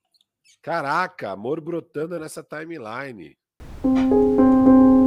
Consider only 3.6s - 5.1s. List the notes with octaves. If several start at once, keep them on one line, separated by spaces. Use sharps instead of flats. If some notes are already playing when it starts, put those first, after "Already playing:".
C4
G#4
C4
C4